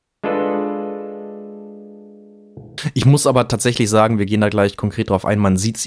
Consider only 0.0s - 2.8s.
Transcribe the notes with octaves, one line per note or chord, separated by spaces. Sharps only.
G#3 D4 F4 A4 B4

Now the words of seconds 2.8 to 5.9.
Ich muss aber tatsächlich sagen, wir gehen da gleich konkret drauf ein, man sieht es